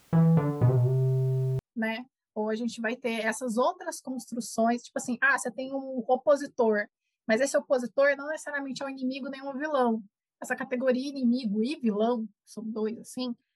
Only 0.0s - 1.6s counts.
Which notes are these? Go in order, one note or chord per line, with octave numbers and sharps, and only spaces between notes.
E3
D3
B2
C3
B2
C3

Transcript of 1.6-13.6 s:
né? Ou a gente vai ter essas outras construções, tipo assim, ah, você tem um opositor, mas esse opositor não necessariamente é um inimigo nem um vilão. Essa categoria inimigo e vilão, são dois assim,